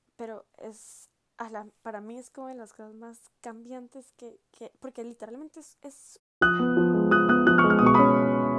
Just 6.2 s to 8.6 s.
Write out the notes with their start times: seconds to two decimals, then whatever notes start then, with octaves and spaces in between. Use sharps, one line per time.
6.41 F3 D#6 F#6
6.59 B3
6.77 F3
6.94 G#3
7.11 F3 D#6 F#6
7.29 B3 D#6 F#6
7.47 F3 D#6 F#6
7.58 C#6 F6
7.64 G#3
7.70 F6
7.79 D#6
7.82 B2 C#6
7.94 C#4 B5 D#6